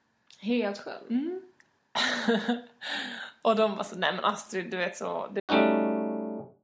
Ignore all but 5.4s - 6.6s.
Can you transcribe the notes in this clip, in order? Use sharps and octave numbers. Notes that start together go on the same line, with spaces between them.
G3 A3 C#4 D#4 F#4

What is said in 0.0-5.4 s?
Helt själv. Mm. och de var så, nej men Astrid, du vet så, det